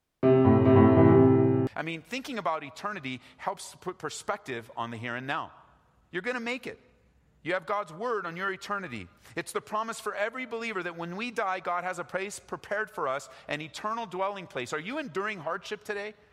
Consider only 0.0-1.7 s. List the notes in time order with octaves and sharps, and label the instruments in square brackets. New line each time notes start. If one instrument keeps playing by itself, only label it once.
[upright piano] C3
A2
C3
A2
C3 E3
C3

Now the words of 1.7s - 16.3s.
I mean, thinking about eternity helps to put perspective on the here and now. You're going to make it. You have God's word on your eternity. It's the promise for every believer that when we die, God has a place prepared for us, an eternal dwelling place. Are you enduring hardship today?